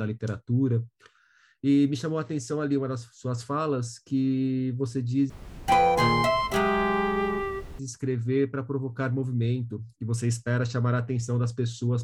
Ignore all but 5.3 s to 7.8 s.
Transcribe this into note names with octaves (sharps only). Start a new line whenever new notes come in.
F2 B4 G5
A#2 D#3 G#4 C6
E5
F#3 G#3 G4 E5